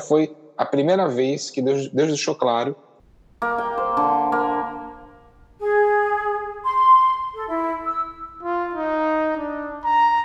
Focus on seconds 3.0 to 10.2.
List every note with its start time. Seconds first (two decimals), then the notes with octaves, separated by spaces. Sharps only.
3.42 A#3
3.58 G5
3.78 C5
3.97 D3
4.32 A#3
5.60 G#4
6.64 C6
7.35 A4
7.47 E4
7.84 E6
8.43 F4
8.75 D#4
9.37 D4
9.84 A#5